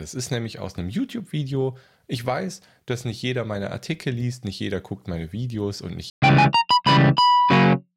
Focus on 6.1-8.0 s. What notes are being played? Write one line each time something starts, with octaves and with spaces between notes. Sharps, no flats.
C#2 C#3 E3 G3 G5
G#5
A#5
B5
C#2 C#3 E3 G3 B5
B5
C#3 F#3 A#3 C#4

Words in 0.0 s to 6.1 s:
Es ist nämlich aus einem YouTube-Video. Ich weiß, dass nicht jeder meine Artikel liest, nicht jeder guckt meine Videos und nicht